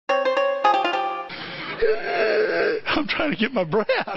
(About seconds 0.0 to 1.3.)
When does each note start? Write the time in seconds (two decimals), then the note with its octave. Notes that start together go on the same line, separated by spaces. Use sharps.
0.09 C4 C#5
0.25 C5
0.36 C4 C#5
0.64 F3 G#4
0.74 G4
0.84 F4
0.93 F3 G4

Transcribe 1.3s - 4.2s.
I'm trying to get my breath,